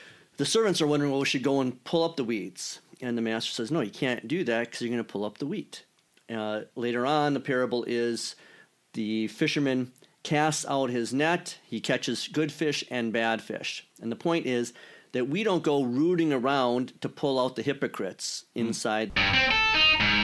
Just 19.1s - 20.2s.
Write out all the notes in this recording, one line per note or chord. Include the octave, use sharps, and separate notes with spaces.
G2
C4
A4
D#4
G#2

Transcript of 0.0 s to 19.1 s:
the servants are wondering, well, we should go and pull up the weeds. And the master says, no, you can't do that because you're going to pull up the wheat. Uh, later on, the parable is the fisherman casts out his net, he catches good fish and bad fish. And the point is that we don't go rooting around to pull out the hypocrites inside mm.